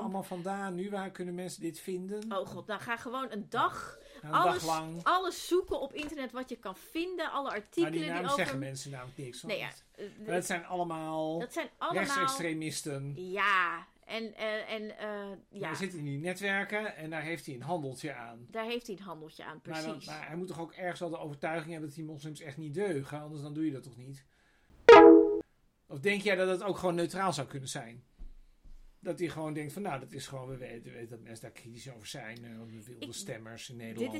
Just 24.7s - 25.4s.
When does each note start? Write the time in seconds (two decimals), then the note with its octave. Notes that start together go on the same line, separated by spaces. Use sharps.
24.89 A#4
24.92 G#4
24.96 E4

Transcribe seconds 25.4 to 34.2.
Of denk jij dat het ook gewoon neutraal zou kunnen zijn? Dat hij gewoon denkt van nou, dat is gewoon, we weten, we weten dat mensen daar kritisch over zijn, de wilde Ik- stemmers in dit, Nederland.